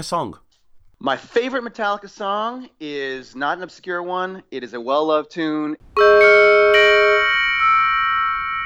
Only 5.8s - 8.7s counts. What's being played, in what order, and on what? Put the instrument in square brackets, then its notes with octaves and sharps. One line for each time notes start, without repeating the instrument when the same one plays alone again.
[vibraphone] G#4 D#5 [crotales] C#6 E6 G6
[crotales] F6 C#7
A#6 D7 F#7
[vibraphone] E6